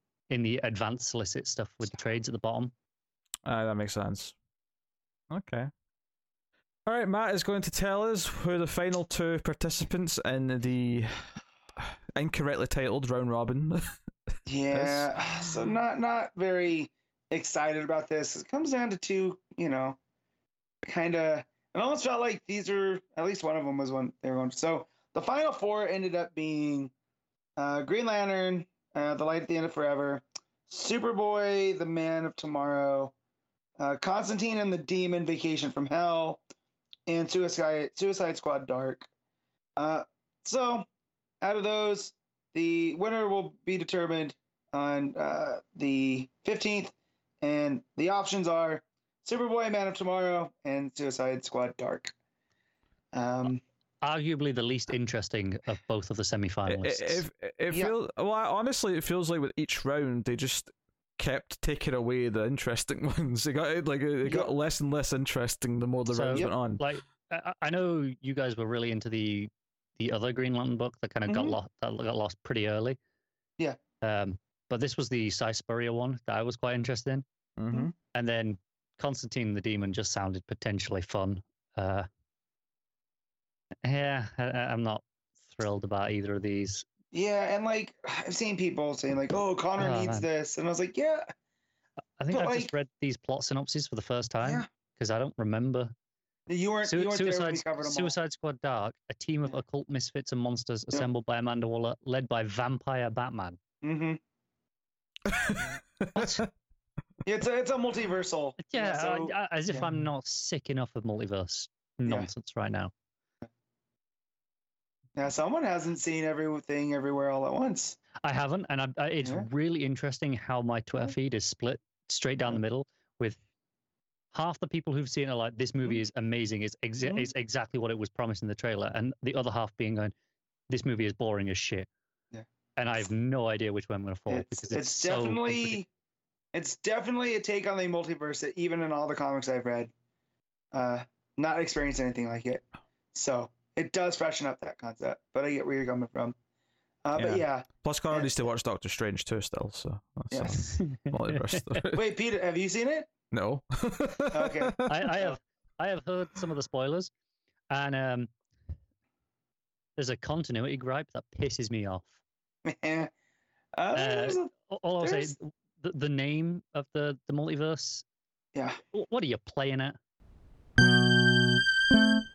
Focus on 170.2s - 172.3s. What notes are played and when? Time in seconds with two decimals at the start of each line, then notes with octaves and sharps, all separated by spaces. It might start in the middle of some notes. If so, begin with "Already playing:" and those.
170.78 B2 F#3 G6
171.91 A3 C4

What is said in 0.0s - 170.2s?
in the advanced solicit stuff with the trades at the bottom Ah, that makes sense. Okay. All right, Matt is going to tell us who the final two participants in the incorrectly titled round robin. Yeah. So not not very excited about this. It comes down to two, you know, kind of. It almost felt like these are at least one of them was one they were going. So the final four ended up being uh, Green Lantern, uh, The Light at the End of Forever, Superboy, The Man of Tomorrow, uh, Constantine and the Demon, Vacation from Hell, and Suicide Suicide Squad Dark. Uh, so out of those, the winner will be determined on uh, the 15th, and the options are Superboy, Man of Tomorrow, and Suicide Squad Dark. Um, arguably the least interesting of both of the it semi-finalists. it, it, it Yeah. feels well. Honestly, it feels like with each round they just kept taking away the interesting ones. It got like it got Yep. less and less interesting the more the So- rounds Yep. went on. like I, I know you guys were really into the the other Green Lantern book that kind of got Mhm. lost that got lost pretty early. Yeah. Um, but this was the Si Spurrier one that I was quite interested in, hmm and then Constantine the Demon just sounded potentially fun. Uh, yeah, I, I- I'm not thrilled about either of these. yeah, and like I've seen people saying like, "Oh, Connor Oh, needs man. this," and I was like, "Yeah, I think But, I've like- just read these plot synopses for the first time yeah." because I don't remember You weren't. Su- you weren't there when we Suicide, them. Suicide Squad Dark, a team of Yeah. occult misfits and monsters Yeah. assembled by Amanda Waller, led by Vampire Batman. Mm-hmm. What? It's a it's a multiversal. yeah, so- I- I- as if yeah. I'm not sick enough of multiverse nonsense right now. Now, someone hasn't seen everything everywhere all at once. I haven't, and I, I, it's Yeah. really interesting how my Twitter feed is split straight down the middle with half the people who've seen it like this movie is amazing, it's, exa- Mhm. it's exactly what it was promised in the trailer, and the other half being going, this movie is boring as shit. Yeah. And I have no idea which way I'm going to fall It's, because it's, it's, definitely contradictory. it's definitely a take on the multiverse that even in all the comics I've read, uh, not experienced anything like it. So it does freshen up that concept. But I get where you're coming from. Uh, But yeah, Plus, Connor Yeah. needs to watch Doctor Strange too. Still, so that's yeah. uh, multiverse stuff. Wait, Peter, have you seen it? no. Okay. I, I have I have heard some of the spoilers, and um, there's a continuity gripe that pisses me off. uh, there's a- All- All I'll say, There's- the, the name of the the multiverse. yeah. What are you playing at?